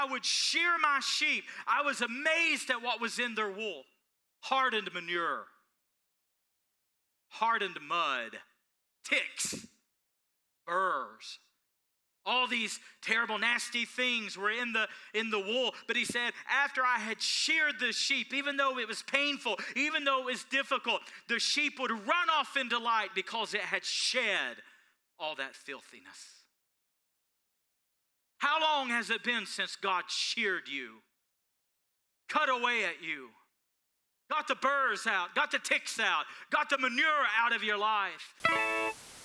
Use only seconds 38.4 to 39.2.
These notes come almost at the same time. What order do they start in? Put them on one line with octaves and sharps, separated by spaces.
E5 E4 C#5 A4 A5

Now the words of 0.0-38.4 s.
would shear my sheep, I was amazed at what was in their wool hardened manure, hardened mud, ticks, burrs. All these terrible, nasty things were in the, in the wool. But he said, after I had sheared the sheep, even though it was painful, even though it was difficult, the sheep would run off in delight because it had shed all that filthiness. How long has it been since God sheared you, cut away at you? Got the burrs out, got the ticks out, got the manure out of your life.